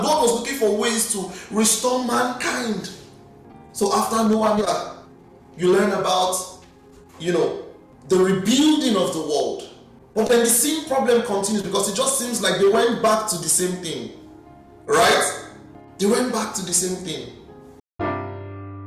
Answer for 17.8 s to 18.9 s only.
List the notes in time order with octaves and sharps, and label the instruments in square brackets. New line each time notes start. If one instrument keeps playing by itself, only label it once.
[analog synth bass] G2 [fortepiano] C3 G3 D4 F4